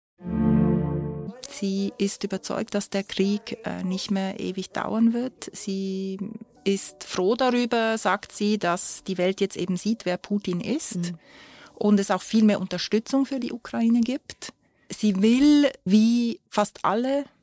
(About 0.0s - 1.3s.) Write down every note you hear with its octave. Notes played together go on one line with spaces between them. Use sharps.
D#2 D3 F3 A3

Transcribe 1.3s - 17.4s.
sie ist überzeugt, dass der Krieg äh, nicht mehr ewig dauern wird. Sie ist froh darüber, sagt sie, dass die Welt jetzt eben sieht, wer Putin ist mhm. und es auch viel mehr Unterstützung für die Ukraine gibt. Sie will, wie fast alle